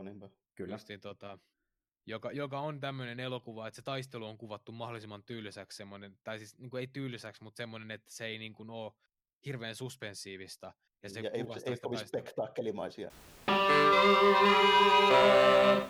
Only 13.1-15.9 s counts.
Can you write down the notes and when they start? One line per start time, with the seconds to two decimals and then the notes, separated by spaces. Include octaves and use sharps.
13.49 G3
13.69 D3
13.92 C5
14.45 G#4
15.10 C3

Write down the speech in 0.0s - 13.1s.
niinpä. Kyllä. Justiin, tota, joka, joka on tämmöinen elokuva, että se taistelu on kuvattu mahdollisimman tyyliseksi, semmoinen, tai siis niin kuin ei tyyliseksi, mutta semmoinen, että se ei niin kuin ole hirveän suspensiivista. Ja, se ja ei, ei kovin spektaakkelimaisia.